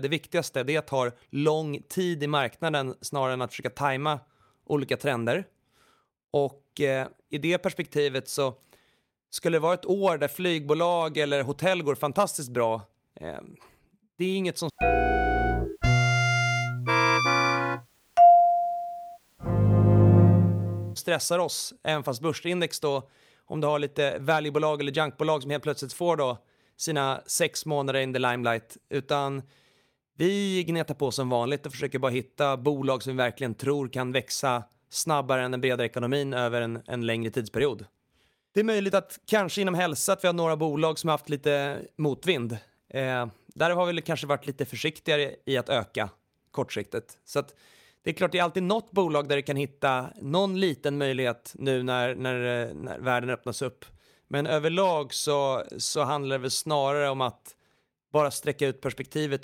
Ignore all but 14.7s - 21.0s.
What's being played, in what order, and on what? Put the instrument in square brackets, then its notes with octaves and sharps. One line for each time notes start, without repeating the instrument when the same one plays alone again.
[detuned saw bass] A#1 [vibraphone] E4 G4 G#4 [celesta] B4 F5 D#7 [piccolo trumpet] F#5
[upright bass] B2 [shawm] F5
[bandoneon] E4 A#4 C5 [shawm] D6
[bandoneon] C#4 F4 B4
[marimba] F5
[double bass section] G#1 F3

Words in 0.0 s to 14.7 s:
det viktigaste är att ha lång tid i marknaden snarare än att försöka tajma olika trender. Och eh, i det perspektivet så skulle det vara ett år där flygbolag eller hotell går fantastiskt bra, eh, det är inget som